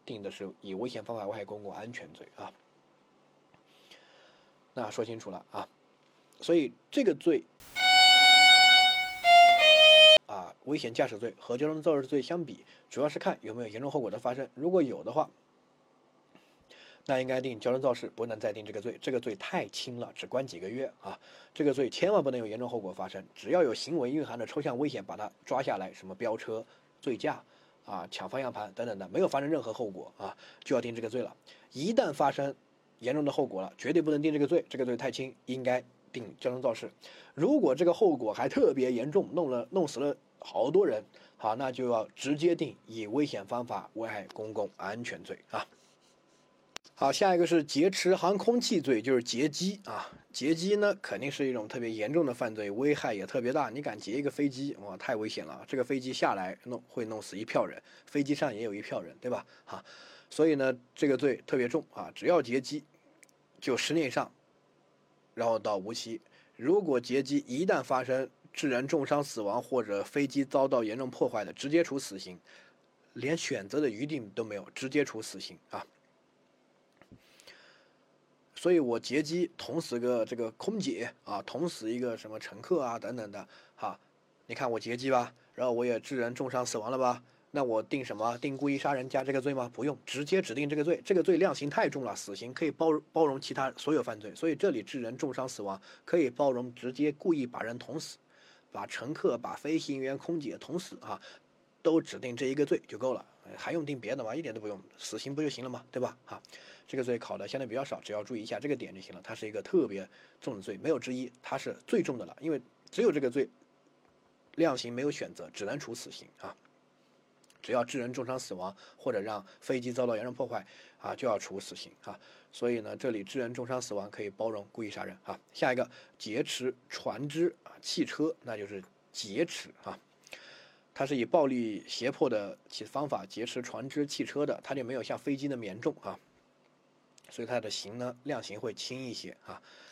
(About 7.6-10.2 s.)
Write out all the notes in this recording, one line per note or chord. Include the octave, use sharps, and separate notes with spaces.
F#5
F5
D#5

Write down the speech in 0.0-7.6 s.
定的是以危险方法危害公共安全罪啊。那说清楚了啊。所以这个罪